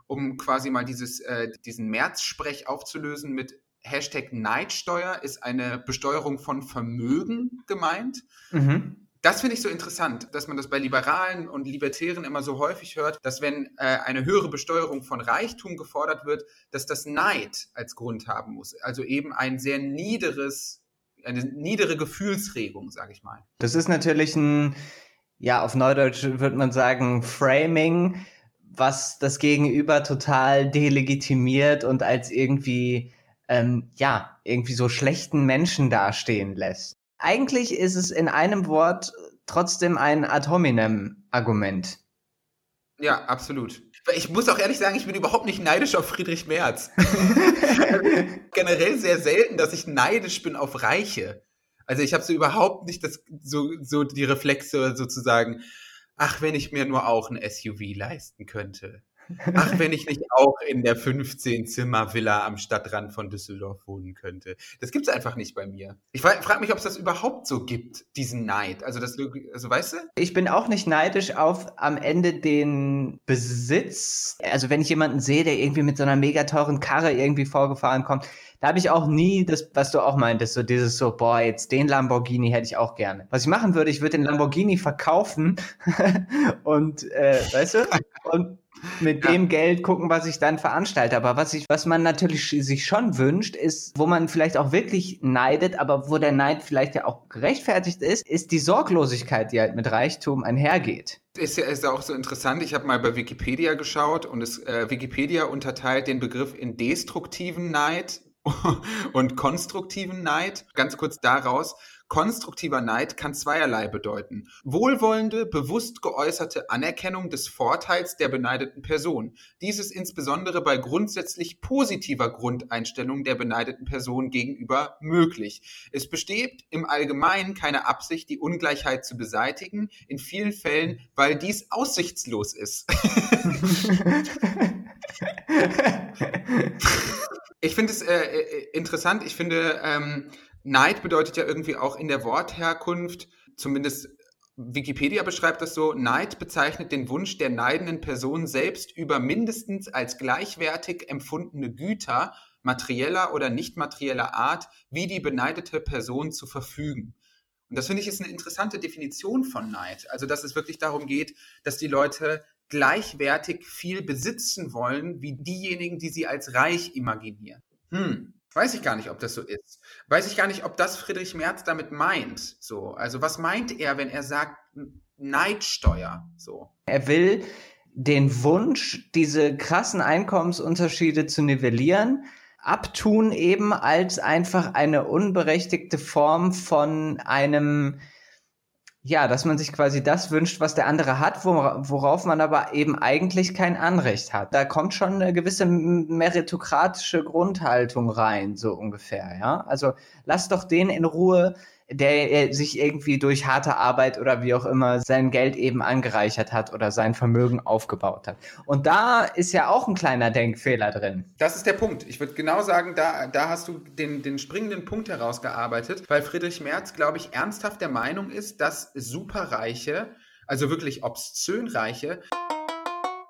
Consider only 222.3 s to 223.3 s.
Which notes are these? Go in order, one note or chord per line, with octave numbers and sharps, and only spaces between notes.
F4
D#4
E4
F4
F#4